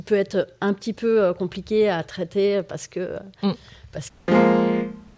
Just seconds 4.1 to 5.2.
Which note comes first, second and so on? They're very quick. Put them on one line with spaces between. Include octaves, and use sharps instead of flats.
F3 G#3 A#3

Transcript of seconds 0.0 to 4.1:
peut être un petit peu euh, compliqué à traiter parce que. Mm parce